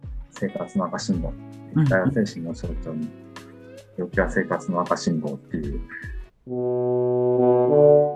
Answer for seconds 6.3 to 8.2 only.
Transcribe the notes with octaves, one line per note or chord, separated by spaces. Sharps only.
B2
B2
D3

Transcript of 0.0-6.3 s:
生活の赤信号大和精神の象徴に、病気は生活の赤信号っていう、